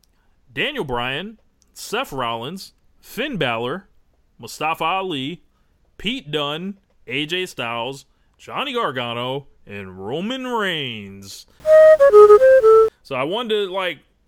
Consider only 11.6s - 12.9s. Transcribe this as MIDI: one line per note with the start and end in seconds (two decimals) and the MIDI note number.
11.66 11.94 75
12.00 12.09 73
12.12 12.28 68
12.28 12.36 68
12.40 12.58 72
12.62 12.82 69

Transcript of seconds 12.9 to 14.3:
So I wanted to like